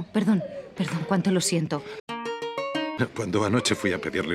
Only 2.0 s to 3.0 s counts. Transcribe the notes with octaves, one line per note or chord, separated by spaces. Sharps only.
A#3
A#4
A#4
C#5
D#4